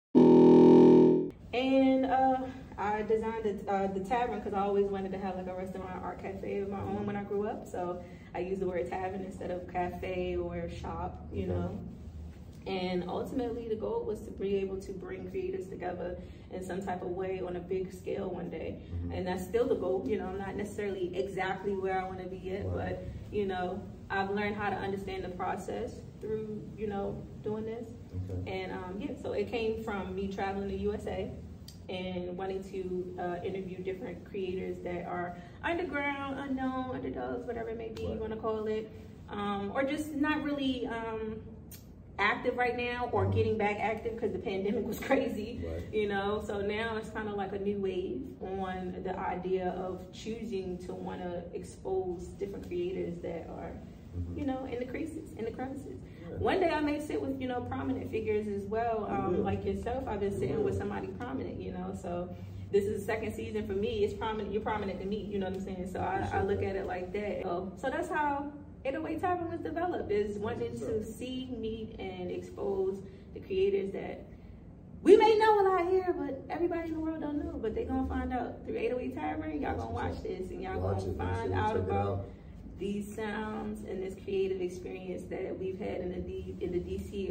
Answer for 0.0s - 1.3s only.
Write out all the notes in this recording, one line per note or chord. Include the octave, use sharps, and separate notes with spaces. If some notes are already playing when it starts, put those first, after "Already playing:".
E1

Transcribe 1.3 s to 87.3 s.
And uh, I designed the, uh, the tavern because I always wanted to have like a restaurant or art cafe of my own when I grew up. So I used the word tavern instead of cafe or shop, you know. And ultimately, the goal was to be able to bring creators together in some type of way on a big scale one day. Mhm. And that's still the goal. You know, I'm not necessarily exactly where I want to be yet, Right. but, you know, I've learned how to understand the process through, you know, doing this. Okay. And um, yeah, so it came from me traveling to the USA and wanting to uh, interview different creators that are underground, unknown, underdogs, whatever it may be you want to call it, um, or just not really um, active right now or getting back active because the pandemic was crazy, Right. you know. So now it's kind of like a new wave on the idea of choosing to want to expose different creators that are Mhm. you know, in the creases, in the crevices. One day I may sit with, you know, prominent figures as well, um, like yourself. I've been sitting with somebody prominent, you know, so this is the second season for me. It's prominent, you're prominent to me, you know what I'm saying? So I, I look at it like that. So, so that's how 808 Tavern was developed, is wanting to see, meet, and expose the creators that we may know a lot here, but everybody in the world don't know. But they gonna find out through 808 Tavern. Y'all gonna watch this and y'all Watch gonna it, find out about out. These sounds and this creative experience that we've had in the D, in the DC